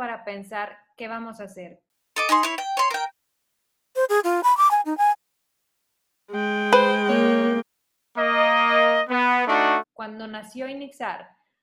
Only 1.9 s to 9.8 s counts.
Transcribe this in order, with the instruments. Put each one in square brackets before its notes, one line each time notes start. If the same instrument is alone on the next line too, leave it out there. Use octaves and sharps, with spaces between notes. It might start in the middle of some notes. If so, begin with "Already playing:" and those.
[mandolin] A4 D#5 D6
D#4 G#4 A#5 C6
E4 C#5
G5
C#5 C6
A#4 G5
[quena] C5
G#4
F4
B5
D6
G#5
D#4
G#5
[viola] G#3 G5
[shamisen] B4 [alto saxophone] C5
[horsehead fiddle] A#3 [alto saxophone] C#5
[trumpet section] A#3 D#5
B3
A3 D4 D#4 F#4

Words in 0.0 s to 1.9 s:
para pensar qué vamos a hacer.